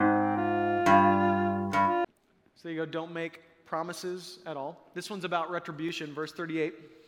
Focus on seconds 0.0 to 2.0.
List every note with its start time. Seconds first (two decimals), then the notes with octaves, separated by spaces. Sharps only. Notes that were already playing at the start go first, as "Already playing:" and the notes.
Already playing: G#2 C4
0.37 F4
0.86 G2
1.73 G2
1.84 F4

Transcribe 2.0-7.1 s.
so you go, don't make promises at all. This one's about retribution, verse 38.